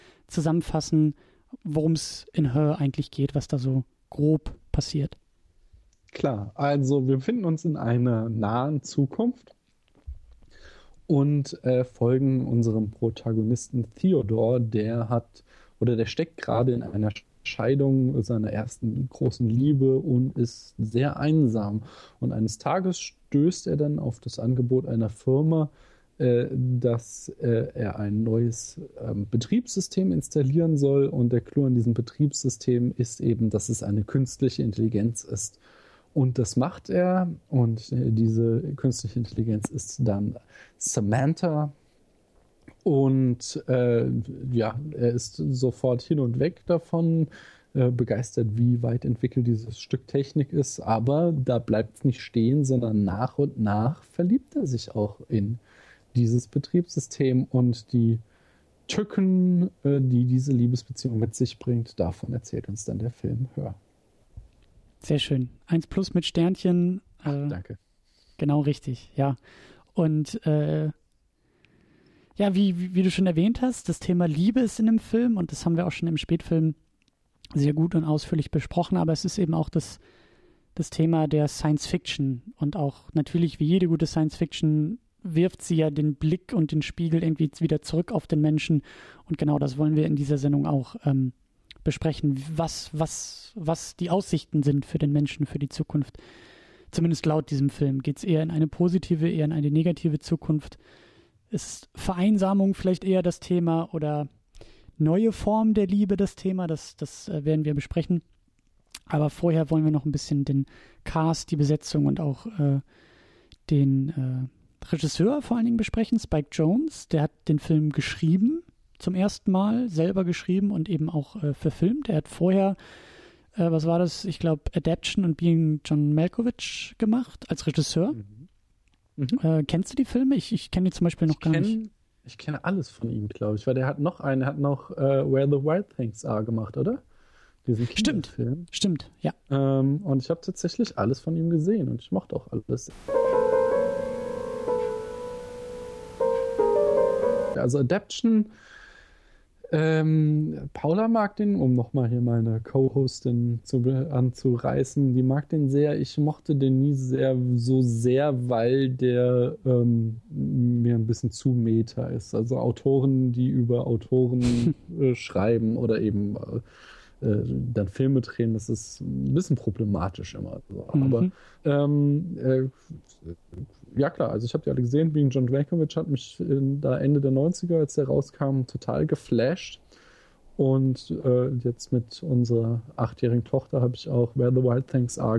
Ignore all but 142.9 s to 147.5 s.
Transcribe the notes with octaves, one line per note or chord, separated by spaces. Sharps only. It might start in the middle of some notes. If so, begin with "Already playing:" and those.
C#5
A#4 C5
C5
A4 B4
A#4 C5
B4 C#5
A4 B4
A#4 C5
G#4 A#4
D5
C#5
A#4 C5
B4 C#5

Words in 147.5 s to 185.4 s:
Also Adaption ähm, Paula mag den, um nochmal hier meine Co-Hostin zu, anzureißen, die mag den sehr. Ich mochte den nie sehr so sehr, weil der ähm, mir ein bisschen zu meta ist. Also Autoren, die über Autoren äh, schreiben oder eben äh, äh, dann Filme drehen, das ist ein bisschen problematisch immer. So. Mhm. Aber ähm, äh, ja klar, also ich habe die alle gesehen. Being John Drankovic hat mich in, da Ende der 90er, als der rauskam, total geflasht. Und äh, jetzt mit unserer achtjährigen Tochter habe ich auch Where the Wild Things Are